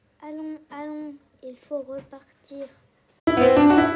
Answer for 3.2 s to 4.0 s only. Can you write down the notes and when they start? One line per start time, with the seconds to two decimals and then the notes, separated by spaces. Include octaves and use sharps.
3.27 E4
3.37 B3
3.41 C4
3.57 D4
3.70 F#4
3.78 E4